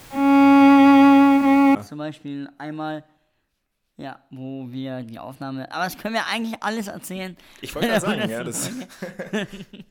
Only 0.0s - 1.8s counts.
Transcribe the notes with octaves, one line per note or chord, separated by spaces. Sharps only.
C#4
C#4